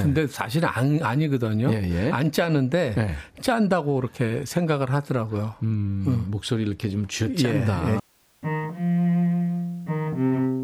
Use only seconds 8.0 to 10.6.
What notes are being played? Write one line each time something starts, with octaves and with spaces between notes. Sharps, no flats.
D#3
F3
D#3
C3